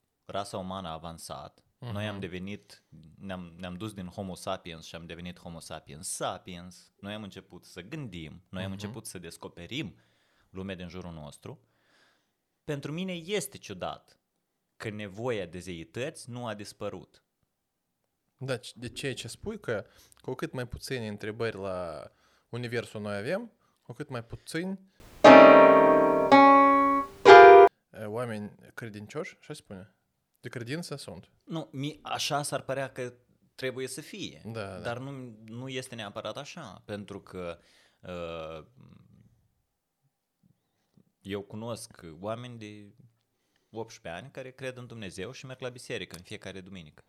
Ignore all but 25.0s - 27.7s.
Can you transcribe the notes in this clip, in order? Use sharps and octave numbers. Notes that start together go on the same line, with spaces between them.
D#3 G3 A3 C4 C#4 D#4
C#4
F4 G4 G#4 A#4 B4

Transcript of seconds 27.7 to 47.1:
eh, oameni credincioși, așa se spune, de credință sunt. Nu, mi, așa s-ar părea că trebuie să fie, Da, da. dar nu, nu este neapărat așa, pentru că uh, eu cunosc oameni de 18 ani care cred în Dumnezeu și merg la biserică în fiecare duminică.